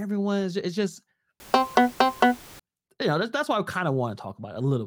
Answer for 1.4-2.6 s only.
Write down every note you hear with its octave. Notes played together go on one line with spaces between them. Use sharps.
C4
B3
C4
B3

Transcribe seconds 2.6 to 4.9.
you know that's, that's why I kind of want to talk about it a little